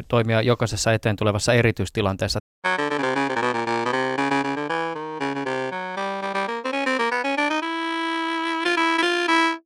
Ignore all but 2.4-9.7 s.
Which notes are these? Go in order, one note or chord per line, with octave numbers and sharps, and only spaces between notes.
F#3
D3
D3
C#3
C3
C#3
C3
A#2
B2
A#2
A#2
B2
C3
C#3
C#3
C#3
D3
E3
D#3
C#3
C#3
C3
F#3
G3
G3
G3
A#3
C4
C#4
C4
A#3
B3
C#4
D4
D#4
E4
F4
E4
E4
F4
E4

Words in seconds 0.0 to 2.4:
toimia jokaisessa eteen tulevassa erityistilanteessa.